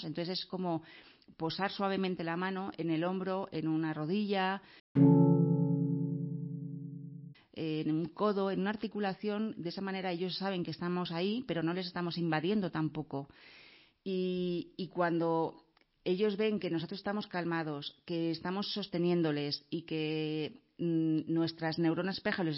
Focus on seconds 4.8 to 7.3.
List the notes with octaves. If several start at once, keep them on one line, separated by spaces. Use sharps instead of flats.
C#3 E3 F3 C#4 A4